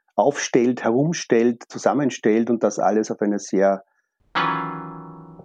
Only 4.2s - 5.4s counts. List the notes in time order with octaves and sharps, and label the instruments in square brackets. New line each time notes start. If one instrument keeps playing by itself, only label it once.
[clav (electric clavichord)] D#3 E3 F#3 C#4 F4 B4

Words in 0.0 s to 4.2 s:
aufstellt, herumstellt, zusammenstellt und das alles auf eine sehr